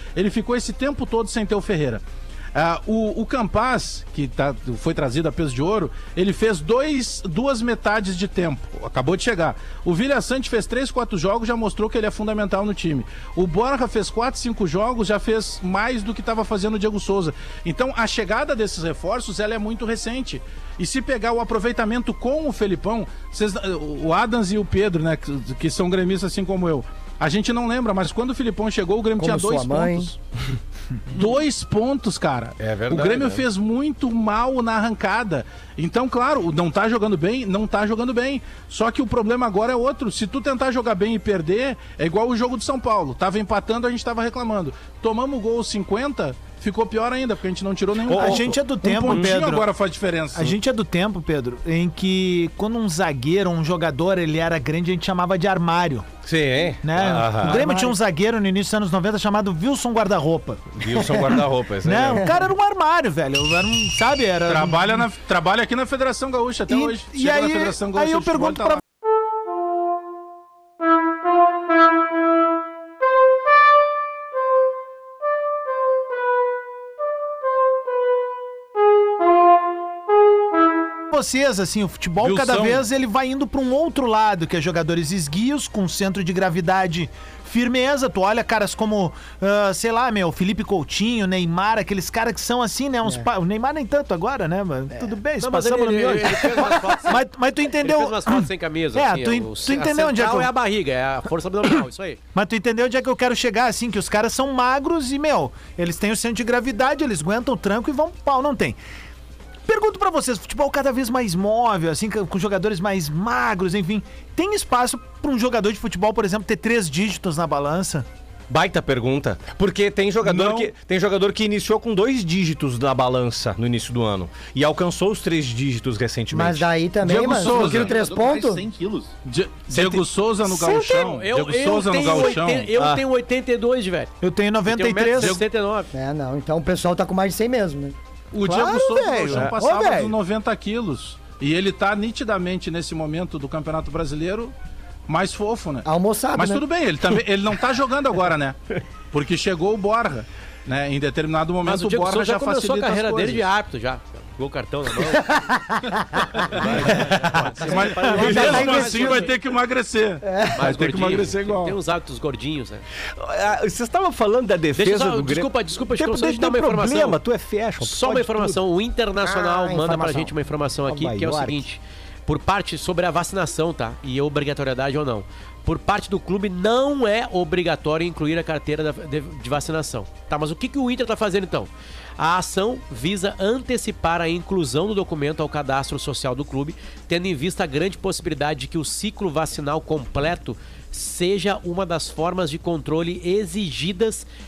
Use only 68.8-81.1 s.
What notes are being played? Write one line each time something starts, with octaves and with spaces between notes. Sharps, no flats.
A4
F4
E4
F4
E4
E4
C5
D5
C5
D5
C5
B4
D5
C5
B4
G#4
F4
G#4
E4